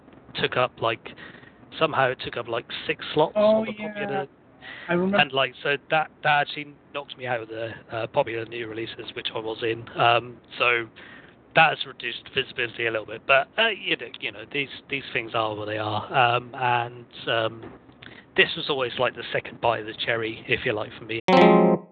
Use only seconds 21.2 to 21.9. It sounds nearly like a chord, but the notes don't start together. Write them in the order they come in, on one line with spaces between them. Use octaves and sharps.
F#3 C4 F3 G#3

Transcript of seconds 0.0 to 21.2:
took up like somehow it took up like six slots Oh, on the yeah. popular I remember. and like so that that actually knocked me out of the uh, popular new releases which I was in. Um, so that has reduced visibility a little bit, but uh, you know, you know these these things are what they are, um, and um, this was always like the second bite of the cherry, if you like, for me